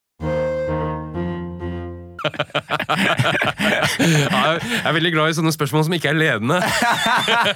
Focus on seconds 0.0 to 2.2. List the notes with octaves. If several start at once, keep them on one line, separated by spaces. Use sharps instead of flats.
D#2 D#3 C5
D#2 D#3
F2 F3
F2 F3